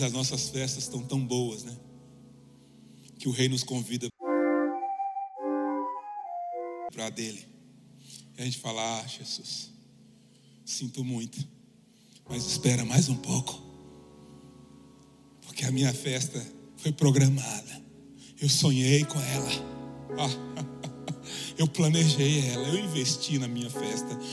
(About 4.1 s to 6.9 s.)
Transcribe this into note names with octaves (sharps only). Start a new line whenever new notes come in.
D4 F4 C5 G5
D4 G4 C5 G#5
B5
G#5
G5
F5
F4 B4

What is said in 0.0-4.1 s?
as nossas festas estão tão boas, né? Que o rei nos convida